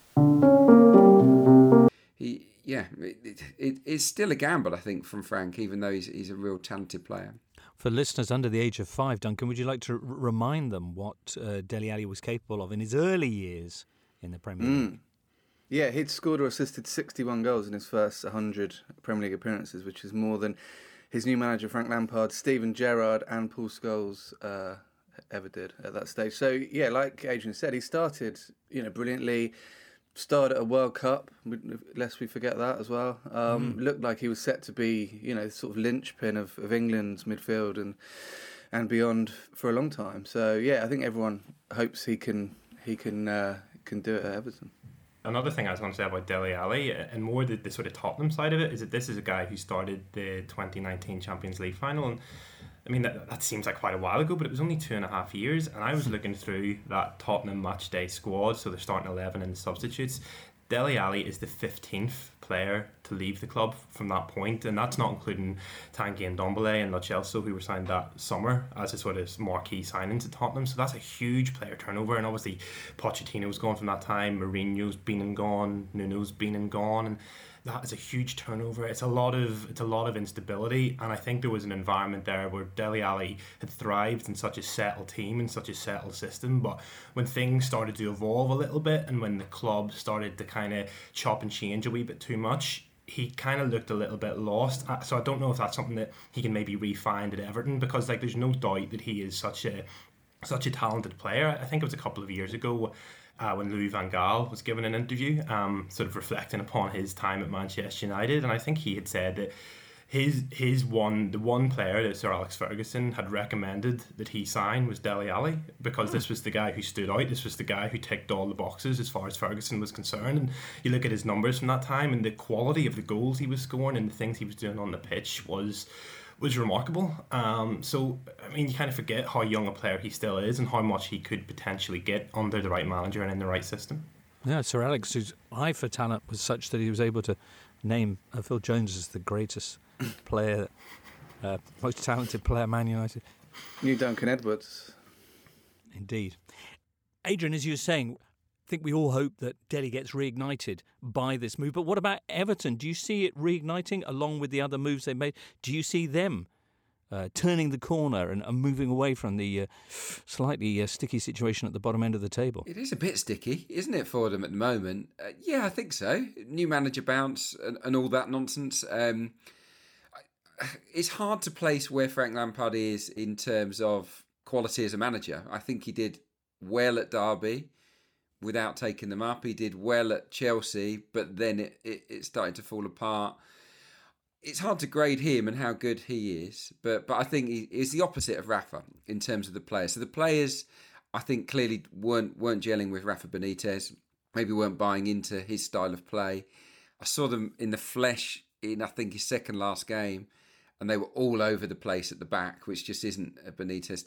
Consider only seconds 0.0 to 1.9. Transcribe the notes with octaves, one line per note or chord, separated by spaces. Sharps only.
D3
C#4
A#3
G3
C3
C3
A#3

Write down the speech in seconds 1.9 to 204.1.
he, yeah, it, it, it's still a gamble, I think, from Frank, even though he's he's a real talented player. For listeners under the age of five, Duncan, would you like to r- remind them what uh, Dele Alli was capable of in his early years in the Premier League? Yeah, he'd scored or assisted 61 goals in his first 100 Premier League appearances, which is more than his new manager Frank Lampard, Steven Gerrard, and Paul Scholes uh, ever did at that stage. So yeah, like Adrian said, he started you know brilliantly. Started a World Cup, lest we forget that as well. Um, mm. Looked like he was set to be, you know, sort of linchpin of, of England's midfield and and beyond for a long time. So yeah, I think everyone hopes he can he can uh, can do it at Everton another thing I was going to say about Dele Alli, and more the, the, sort of Tottenham side of it, is that this is a guy who started the 2019 Champions League final. And I mean, that, that seems like quite a while ago, but it was only two and a half years. And I was looking through that Tottenham match day squad, so they're starting 11 and the substitutes. Dele Alli is the 15th player to leave the club from that point, and that's not including Tanguy Ndombele and Lo Celso, who were signed that summer as a sort of marquee signing to Tottenham. So that's a huge player turnover, and obviously Pochettino's gone from that time, Mourinho's been and gone, Nuno's been and gone, and that is a huge turnover. It's a lot of it's a lot of instability, and I think there was an environment there where Dele Alli had thrived in such a settled team and such a settled system. But when things started to evolve a little bit, and when the club started to kind of chop and change a wee bit too much, he kind of looked a little bit lost. So I don't know if that's something that he can maybe refine at Everton because like there's no doubt that he is such a such a talented player. I think it was a couple of years ago uh, when Louis van Gaal was given an interview, um, sort of reflecting upon his time at Manchester United, and I think he had said that his his one the one player that Sir Alex Ferguson had recommended that he sign was Dele Alli because this was the guy who stood out. This was the guy who ticked all the boxes as far as Ferguson was concerned. And you look at his numbers from that time and the quality of the goals he was scoring and the things he was doing on the pitch was was remarkable. Um, so, I mean, you kind of forget how young a player he still is and how much he could potentially get under the right manager and in the right system. Yeah, Sir Alex, whose eye for talent was such that he was able to name uh, Phil Jones as the greatest player, uh, most talented player, Man United. New Duncan Edwards. Indeed. Adrian, as you were saying, think we all hope that Dele gets reignited by this move. But what about Everton? Do you see it reigniting along with the other moves they made? Do you see them uh, turning the corner and, and, moving away from the uh, slightly uh, sticky situation at the bottom end of the table? It is a bit sticky, isn't it, for them at the moment? Uh, yeah, I think so. New manager bounce and, and all that nonsense. Um, it's hard to place where Frank Lampard is in terms of quality as a manager. I think he did well at Derby without taking them up. He did well at Chelsea, but then it, it, it started to fall apart. It's hard to grade him and how good he is, but but I think he is the opposite of Rafa in terms of the players. So the players, I think, clearly weren't weren't gelling with Rafa Benitez. Maybe weren't buying into his style of play. I saw them in the flesh in I think his second last game, and they were all over the place at the back, which just isn't a Benitez